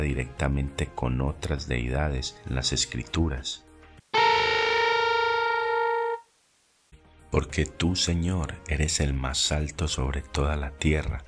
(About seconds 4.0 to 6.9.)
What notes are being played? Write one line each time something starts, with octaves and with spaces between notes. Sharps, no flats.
A4 A#4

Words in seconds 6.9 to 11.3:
porque tú, Señor, eres el más alto sobre toda la tierra,